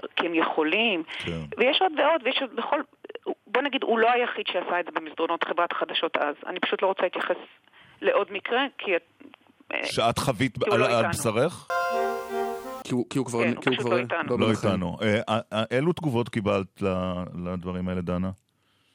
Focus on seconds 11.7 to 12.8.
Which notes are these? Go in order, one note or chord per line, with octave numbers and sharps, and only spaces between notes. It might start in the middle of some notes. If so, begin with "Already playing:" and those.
Already playing: C5 F5
A#3 G4
A#3 G4
C4